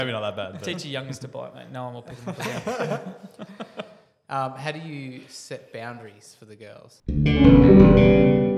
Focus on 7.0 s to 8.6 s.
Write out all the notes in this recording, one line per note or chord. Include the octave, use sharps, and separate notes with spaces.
D2
D3
C#4
E1 B3
D2
G3
E1
B3
C#3